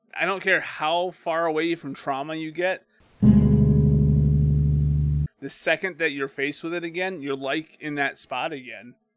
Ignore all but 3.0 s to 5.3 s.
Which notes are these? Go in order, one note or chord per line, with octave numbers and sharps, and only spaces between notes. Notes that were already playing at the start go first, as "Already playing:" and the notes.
D2 B2 G3 G#3